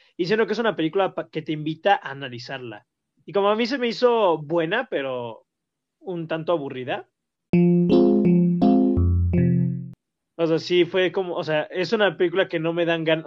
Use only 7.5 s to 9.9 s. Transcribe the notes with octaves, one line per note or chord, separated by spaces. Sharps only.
F3
G#3 C4 F4
F3
G#3 C4 F4
F2
C3 F3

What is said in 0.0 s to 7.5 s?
Y siento que es una película que te invita a analizarla. Y como a mí se me hizo buena, pero un tanto aburrida,